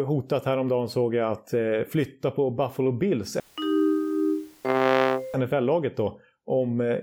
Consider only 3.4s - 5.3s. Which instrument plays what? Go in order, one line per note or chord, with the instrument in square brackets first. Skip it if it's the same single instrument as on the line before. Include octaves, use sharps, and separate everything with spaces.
[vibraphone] D#4 G4
[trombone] C3 [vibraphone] C5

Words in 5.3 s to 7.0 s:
NFL-laget då. Om eh,